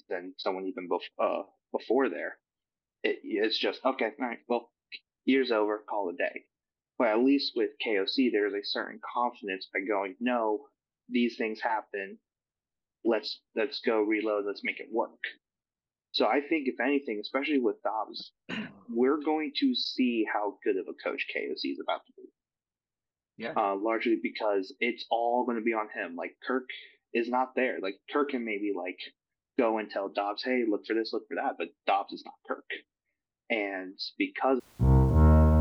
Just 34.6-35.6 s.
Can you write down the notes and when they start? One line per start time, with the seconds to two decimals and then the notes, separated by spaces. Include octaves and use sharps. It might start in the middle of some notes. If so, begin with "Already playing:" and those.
34.81 C2
35.14 D#2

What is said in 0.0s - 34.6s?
then someone even bef- uh, before there, it, it's just okay, all right, well, year's over, call it a day. But at least with KOC, there is a certain confidence by going, no, these things happen. Let's let's go reload. Let's make it work. So I think, if anything, especially with Dobbs, we're going to see how good of a coach KOC is about to be. Yeah. Uh, largely because it's all going to be on him. Like Kirk is not there. Like Kirk can maybe like go and tell Dobbs, hey, look for this, look for that, but Dobbs is not Kirk. And because